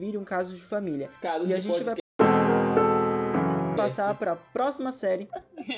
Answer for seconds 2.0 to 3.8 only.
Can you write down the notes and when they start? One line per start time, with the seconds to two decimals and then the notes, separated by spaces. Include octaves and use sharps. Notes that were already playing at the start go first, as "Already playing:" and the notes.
2.19 E2 B2 G#3 C4 A4
2.48 A#4
2.77 A4
3.34 F#2 C#3 E3